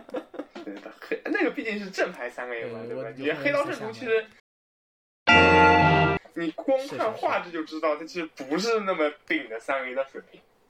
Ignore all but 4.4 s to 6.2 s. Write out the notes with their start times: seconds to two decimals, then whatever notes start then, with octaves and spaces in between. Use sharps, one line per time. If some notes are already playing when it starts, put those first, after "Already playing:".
5.29 F2 D#3 F#3 F5 A5 B6 D7 E7
5.82 D#3 E3 G3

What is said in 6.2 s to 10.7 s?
你光看画质就知道，它其实不是那么顶的三 A 的水平。